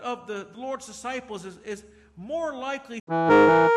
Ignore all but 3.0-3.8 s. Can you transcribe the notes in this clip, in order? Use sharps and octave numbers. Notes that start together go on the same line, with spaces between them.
E3
G#2 A#4
E3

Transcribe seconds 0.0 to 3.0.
of the Lord's disciples is, is more likely